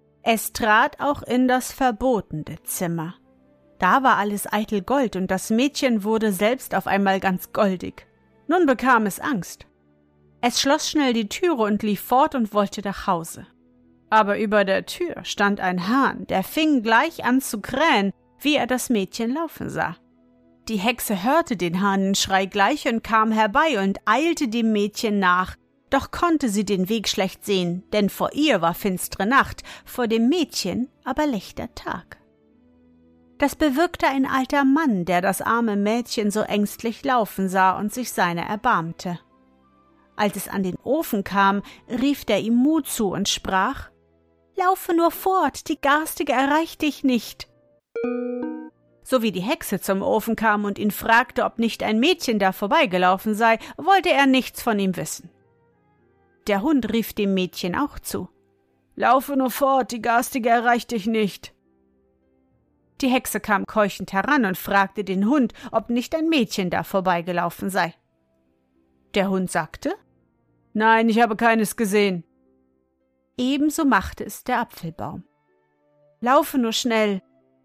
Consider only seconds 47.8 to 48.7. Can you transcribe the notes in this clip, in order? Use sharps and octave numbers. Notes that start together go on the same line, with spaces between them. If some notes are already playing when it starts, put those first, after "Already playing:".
A#4
B3 B4
D#4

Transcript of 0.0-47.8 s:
Es trat auch in das verbotene Zimmer. Da war alles eitel Gold und das Mädchen wurde selbst auf einmal ganz goldig. Nun bekam es Angst. Es schloss schnell die Türe und lief fort und wollte nach Hause. Aber über der Tür stand ein Hahn, der fing gleich an zu krähen, wie er das Mädchen laufen sah. Die Hexe hörte den Hahnenschrei gleich und kam herbei und eilte dem Mädchen nach, doch konnte sie den Weg schlecht sehen, denn vor ihr war finstere Nacht, vor dem Mädchen aber lichter Tag. Das bewirkte ein alter Mann, der das arme Mädchen so ängstlich laufen sah und sich seiner erbarmte. Als es an den Ofen kam, rief der ihm Mut zu und sprach Laufe nur fort, die Garstige erreicht dich nicht.